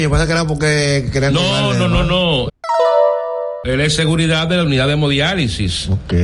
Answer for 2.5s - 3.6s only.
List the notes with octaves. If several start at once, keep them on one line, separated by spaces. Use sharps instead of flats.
E5
A#5
E5
B4
D5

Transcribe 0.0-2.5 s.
Yo pensé que era porque querían No, no, no, no.